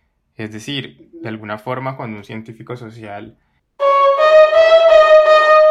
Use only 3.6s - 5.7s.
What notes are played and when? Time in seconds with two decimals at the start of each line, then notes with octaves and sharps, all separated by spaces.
3.81 C#5
4.18 D#5
4.54 E5
4.90 D#5
5.26 D#5